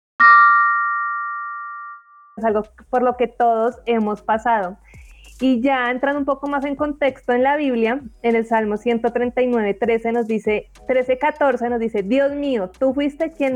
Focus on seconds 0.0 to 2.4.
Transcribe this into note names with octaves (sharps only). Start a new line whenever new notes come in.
D6 F6 A#6